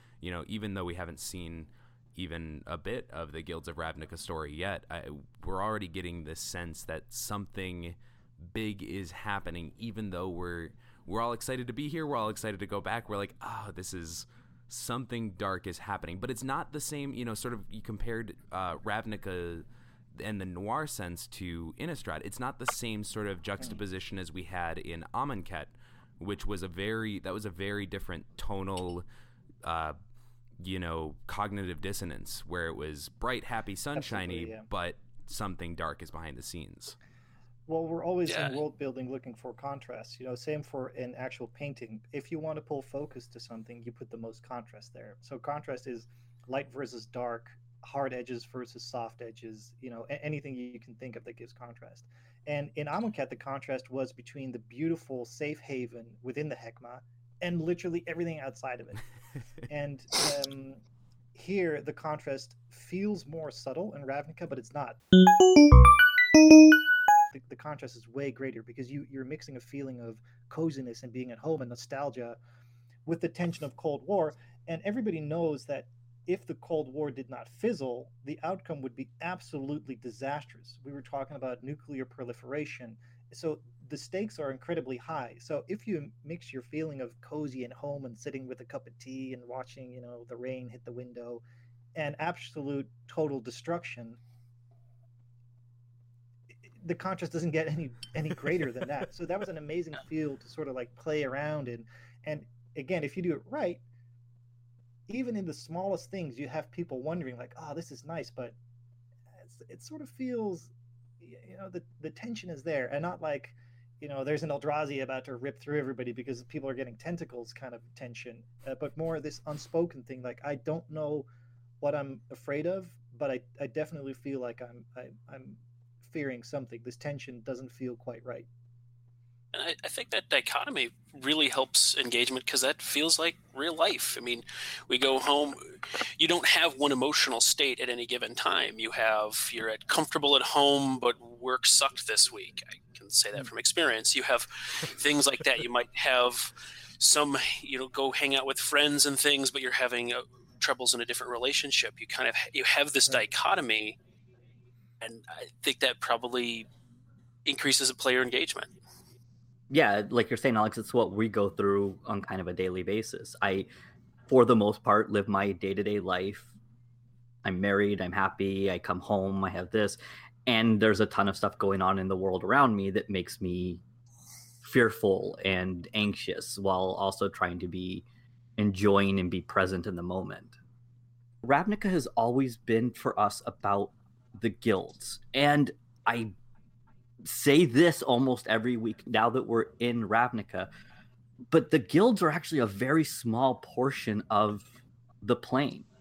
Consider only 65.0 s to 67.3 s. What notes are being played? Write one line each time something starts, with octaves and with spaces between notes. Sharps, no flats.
F#3
G#5
F#4
D4
B1
D6
F#6
B6
D#4
D#4
F#6
G#5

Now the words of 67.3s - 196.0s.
The, the contrast is way greater because you, you're mixing a feeling of coziness and being at home and nostalgia with the tension of Cold War. And everybody knows that if the Cold War did not fizzle, the outcome would be absolutely disastrous. We were talking about nuclear proliferation. So the stakes are incredibly high. So if you mix your feeling of cozy and home and sitting with a cup of tea and watching, you know, the rain hit the window and absolute total destruction, the contrast doesn't get any any greater than that. So that was an amazing field to sort of like play around in. And again, if you do it right, even in the smallest things, you have people wondering, like, "Oh, this is nice," but it sort of feels, you know, the the tension is there, and not like, you know, there's an Eldrazi about to rip through everybody because people are getting tentacles kind of tension, uh, but more this unspoken thing, like I don't know what I'm afraid of, but I, I definitely feel like I'm I, I'm fearing something. This tension doesn't feel quite right. And I, I, think that dichotomy really helps engagement because that feels like real life. I mean, we go home, you don't have one emotional state at any given time. You have, you're at comfortable at home, but work sucked this week. I can say that hmm. from experience. You have things like that. You might have some, you know, go hang out with friends and things, but you're having uh, troubles in a different relationship. You kind of, you have this dichotomy. And I think that probably increases a player engagement yeah, like you're saying, Alex, it's what we go through on kind of a daily basis. I, for the most part, live my day to day life. I'm married, I'm happy, I come home, I have this. And there's a ton of stuff going on in the world around me that makes me fearful and anxious while also trying to be enjoying and be present in the moment. Ravnica has always been for us about the guilds. And I say this almost every week now that we're in Ravnica, but the guilds are actually a very small portion of the plane.